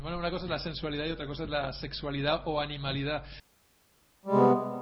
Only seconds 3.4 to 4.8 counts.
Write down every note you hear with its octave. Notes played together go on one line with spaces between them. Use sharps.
C3 G3 G#3 B3